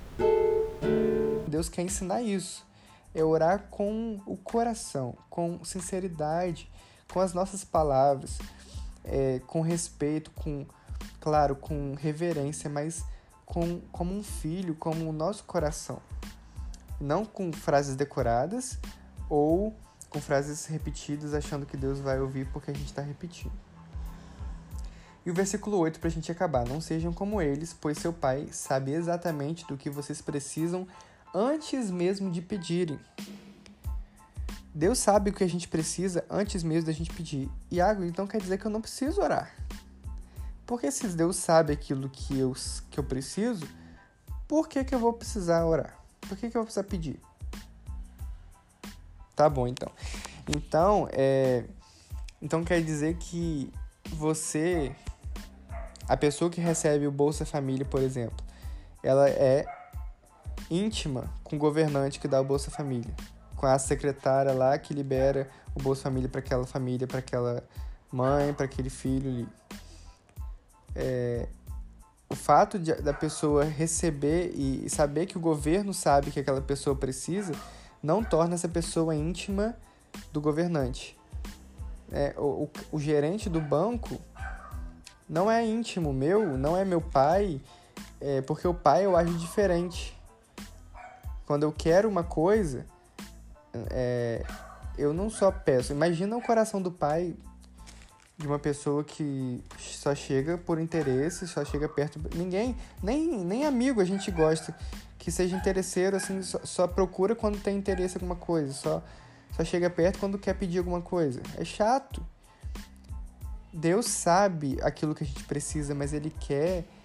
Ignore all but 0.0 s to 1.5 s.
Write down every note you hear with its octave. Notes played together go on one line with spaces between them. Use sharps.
F#4 G#4 A4 D#5
D3 D#3 G#3 A3 F#4 G4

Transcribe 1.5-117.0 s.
Deus quer ensinar isso. É orar com o coração, com sinceridade, com as nossas palavras, é, com respeito, com, claro, com reverência, mas com, como um filho, como o nosso coração não com frases decoradas ou com frases repetidas achando que Deus vai ouvir porque a gente está repetindo. E o versículo 8 para a gente acabar: Não sejam como eles, pois seu Pai sabe exatamente do que vocês precisam antes mesmo de pedirem. Deus sabe o que a gente precisa antes mesmo da gente pedir. Iago, então quer dizer que eu não preciso orar. Porque se Deus sabe aquilo que eu, que eu preciso, por que, que eu vou precisar orar? Por que, que eu vou precisar pedir? Tá bom, então. Então, é... Então quer dizer que você... A pessoa que recebe o Bolsa Família, por exemplo, ela é íntima com o governante que dá o Bolsa Família. Com a secretária lá que libera o Bolsa Família para aquela família, para aquela mãe, para aquele filho ali. É, o fato de, da pessoa receber e saber que o governo sabe que aquela pessoa precisa não torna essa pessoa íntima do governante. É, o, o, o gerente do banco não é íntimo meu, não é meu pai, é, porque o pai eu acho diferente. Quando eu quero uma coisa, é, eu não só peço. Imagina o coração do pai de uma pessoa que só chega por interesse, só chega perto. Ninguém, nem, nem amigo a gente gosta que seja interesseiro, assim, só, só procura quando tem interesse em alguma coisa, só, só chega perto quando quer pedir alguma coisa. É chato. Deus sabe aquilo que a gente precisa, mas Ele quer